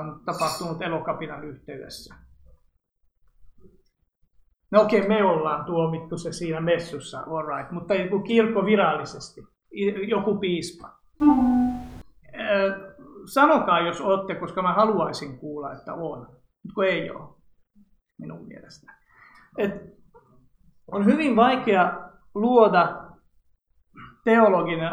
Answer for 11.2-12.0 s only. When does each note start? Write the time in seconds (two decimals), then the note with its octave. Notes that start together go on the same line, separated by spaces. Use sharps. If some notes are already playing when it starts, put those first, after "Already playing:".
11.21 D4
11.28 C4
11.36 B3